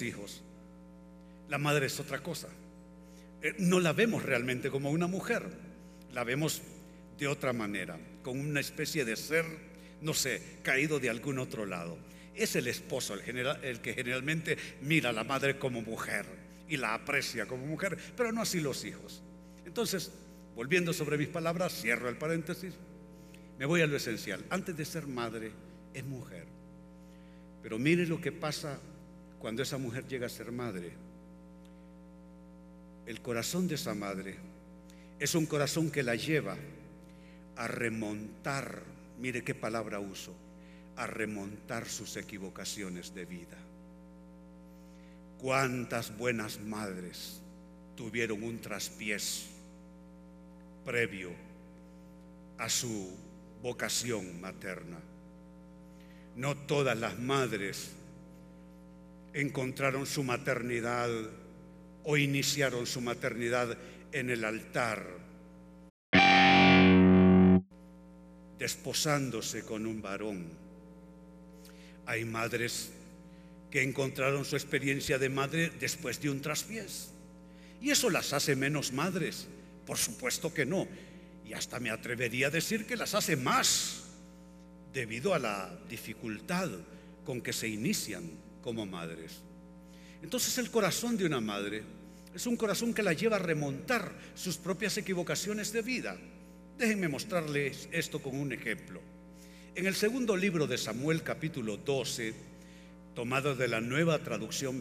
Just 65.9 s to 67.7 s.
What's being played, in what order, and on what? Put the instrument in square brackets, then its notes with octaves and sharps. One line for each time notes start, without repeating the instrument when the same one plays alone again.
[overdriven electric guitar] F#2 G5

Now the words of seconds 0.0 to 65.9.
hijos, la madre es otra cosa. Eh, no la vemos realmente como una mujer, la vemos de otra manera, como una especie de ser, no sé, caído de algún otro lado. Es el esposo el, que generalmente mira a la madre como mujer y la aprecia como mujer, pero no así los hijos. Entonces, volviendo sobre mis palabras, cierro el paréntesis. Me voy a lo esencial. Antes de ser madre, es mujer. Pero mire lo que pasa cuando esa mujer llega a ser madre. El corazón de esa madre es un corazón que la lleva a remontar, mire qué palabra uso, a remontar sus equivocaciones de vida. ¿Cuántas buenas madres tuvieron un traspiés previo a su vocación materna. No todas las madres encontraron su maternidad o iniciaron su maternidad en el altar,